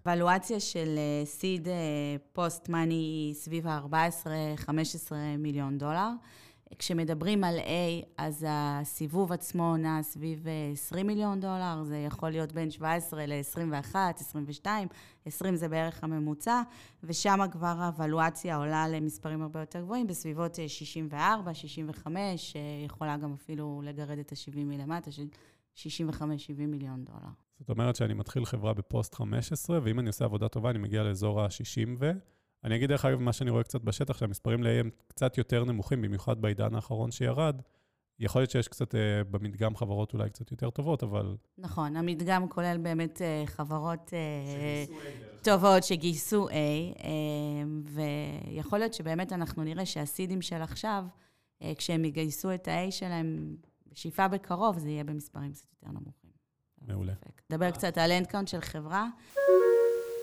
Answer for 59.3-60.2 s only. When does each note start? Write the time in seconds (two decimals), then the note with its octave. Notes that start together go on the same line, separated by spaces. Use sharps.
59.37 C#5
59.48 F#4
59.60 A#4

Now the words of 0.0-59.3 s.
הוולואציה של seed post-money היא סביב ה-14-15 מיליון דולר. כשמדברים על A, אז הסיבוב עצמו נע סביב 20 מיליון דולר, זה יכול להיות בין 17 ל-21, 22, 20 זה בערך הממוצע, ושם כבר הוולואציה עולה למספרים הרבה יותר גבוהים, בסביבות 64, 65, יכולה גם אפילו לגרד את ה-70 מלמטה, של 65-70 מיליון דולר. זאת אומרת שאני מתחיל חברה בפוסט 15, ואם אני עושה עבודה טובה, אני מגיע לאזור ה-60 ו... אני אגיד, דרך אגב, מה שאני רואה קצת בשטח, שהמספרים ל הם קצת יותר נמוכים, במיוחד בעידן האחרון שירד. יכול להיות שיש קצת uh, במדגם חברות אולי קצת יותר טובות, אבל... נכון, המדגם כולל באמת uh, חברות uh, טובות שגייסו A, ויכול להיות שבאמת אנחנו נראה שהסידים של עכשיו, כשהם יגייסו את ה-A שלהם, בשאיפה בקרוב, זה יהיה במספרים קצת יותר נמוכים. מעולה. נדבר קצת על headcount של חברה.